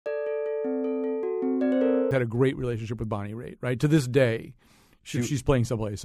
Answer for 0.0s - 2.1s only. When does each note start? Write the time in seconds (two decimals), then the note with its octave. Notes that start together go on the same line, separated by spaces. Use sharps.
0.06 A4 D5
0.26 A4
0.46 A4
0.64 C4
0.84 A4
1.04 A4
1.23 F#4
1.42 C4
1.61 C4 D5
1.72 C5
1.81 A4 A#4